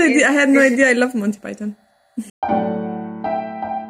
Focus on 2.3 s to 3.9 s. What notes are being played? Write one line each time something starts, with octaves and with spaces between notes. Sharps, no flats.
G5
A2 F#3 A3 D5 F#5
E5 G5
E5 G5